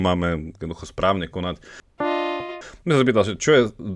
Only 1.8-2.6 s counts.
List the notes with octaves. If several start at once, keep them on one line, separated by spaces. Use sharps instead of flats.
D4 F4 D#5